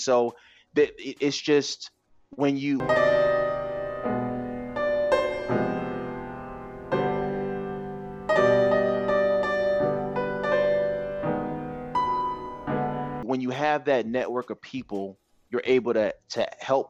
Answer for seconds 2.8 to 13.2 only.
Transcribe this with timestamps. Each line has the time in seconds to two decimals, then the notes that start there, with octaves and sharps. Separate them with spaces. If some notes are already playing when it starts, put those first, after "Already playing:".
Already playing: C3 D#3 B3 C5
2.89 D#5
2.96 D5
4.04 B2 G#3 B3
4.76 D5
5.12 C5
5.48 C3 F3 G#3 B3
6.92 D3 G3 B3 C5
8.29 D#5
8.36 B2 G3 B3 D5
8.71 D#5
9.08 D5
9.43 D5
9.80 D3 G3 B3
10.16 B4
10.43 D5
10.52 C5
11.23 D#3 G#3 B3
11.95 B5
12.67 D3 G#3 B3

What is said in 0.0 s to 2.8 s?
so that it's just when you